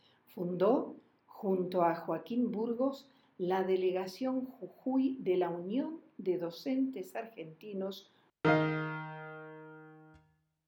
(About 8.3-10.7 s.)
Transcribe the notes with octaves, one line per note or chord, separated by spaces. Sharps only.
D#3 D#5 F5